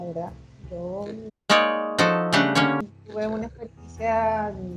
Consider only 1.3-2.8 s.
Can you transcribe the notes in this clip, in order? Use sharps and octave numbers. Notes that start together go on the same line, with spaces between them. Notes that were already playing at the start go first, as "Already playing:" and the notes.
G#3 A#3 D#4 C#5 D5
F3 D#4 F#4 A4
C#3 G3 A3 D4 G4 F#5
D3 A#3 C#4 C#5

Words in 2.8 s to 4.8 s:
tuve una experiencia